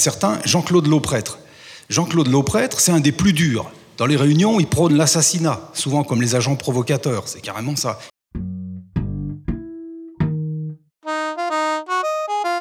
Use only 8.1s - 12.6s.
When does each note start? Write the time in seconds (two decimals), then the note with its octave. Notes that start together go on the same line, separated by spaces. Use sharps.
8.35 F#2
8.96 G1 D3
9.48 E4
10.20 D#3
11.06 D#4
11.37 F4
11.50 D#4
11.89 F#4
12.03 D#5
12.28 G#4
12.44 F4